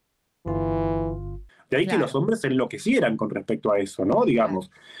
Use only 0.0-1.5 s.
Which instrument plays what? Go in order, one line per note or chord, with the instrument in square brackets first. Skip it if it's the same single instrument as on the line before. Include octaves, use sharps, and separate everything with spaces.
[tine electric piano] G1 F4 [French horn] E3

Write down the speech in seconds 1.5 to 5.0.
De ahí que los hombres se enloquecieran con respecto a eso, ¿no? Digamos,